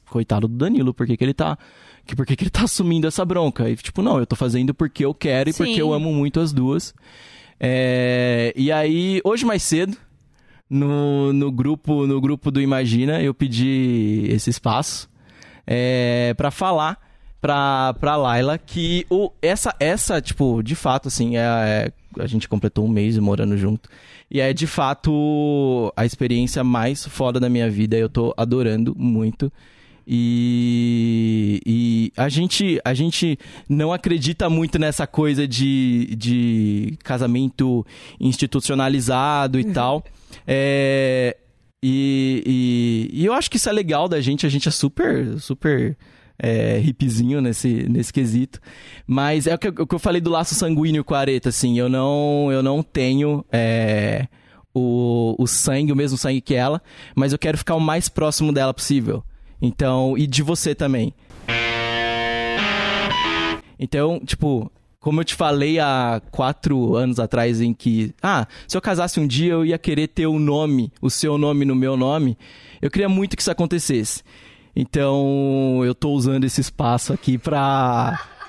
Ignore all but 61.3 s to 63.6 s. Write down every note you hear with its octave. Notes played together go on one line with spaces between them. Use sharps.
A#2
G3 G#3
D2 B5
E4 G#4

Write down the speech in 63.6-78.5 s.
Então, tipo, como eu te falei há quatro anos atrás, em que, ah, se eu casasse um dia eu ia querer ter o nome, o seu nome no meu nome, eu queria muito que isso acontecesse. Então, eu tô usando esse espaço aqui pra,